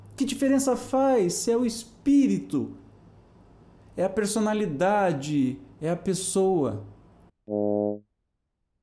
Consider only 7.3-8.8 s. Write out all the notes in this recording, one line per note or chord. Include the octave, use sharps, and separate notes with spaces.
G#2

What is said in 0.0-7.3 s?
Que diferença faz se é o espírito, é a personalidade, é a pessoa?